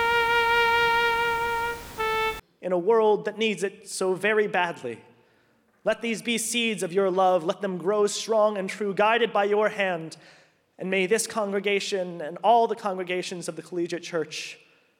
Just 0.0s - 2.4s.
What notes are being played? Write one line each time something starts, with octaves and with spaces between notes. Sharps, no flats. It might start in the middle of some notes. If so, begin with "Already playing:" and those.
Already playing: A#4
A4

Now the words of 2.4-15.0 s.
in a world that needs it so very badly. Let these be seeds of your love. Let them grow strong and true, guided by your hand. And may this congregation and all the congregations of the Collegiate Church